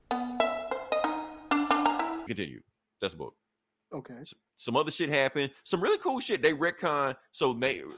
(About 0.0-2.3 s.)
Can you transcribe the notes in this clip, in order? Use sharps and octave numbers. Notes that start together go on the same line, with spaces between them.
B3
E5
C5
D#5
D#4
D4
D4
A#5
E4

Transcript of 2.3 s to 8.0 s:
continued that's the book Okay. some other shit happened. Some really cool shit. They retcon. So they